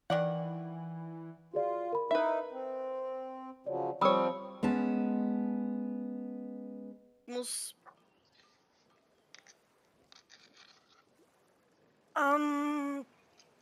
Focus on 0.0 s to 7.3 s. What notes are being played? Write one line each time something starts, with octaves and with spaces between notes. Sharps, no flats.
D#3 E3 D5 F#5
F4 F#4 G#4 D5
A#4 B5
D#4 E4 B4 E5
C4
C#3 F3 F#3 C#5 D5
F3 G3 C4 C#5 B5 D#6 E6
G#3 B3 C#4 A5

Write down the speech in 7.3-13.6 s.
muss. Ähm,